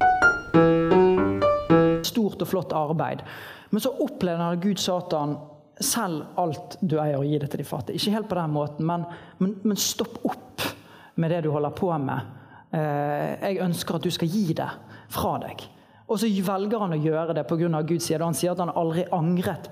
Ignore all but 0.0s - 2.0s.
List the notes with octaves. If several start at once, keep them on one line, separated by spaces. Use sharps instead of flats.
F#5
F6
E3
F#3
G2
D5
E3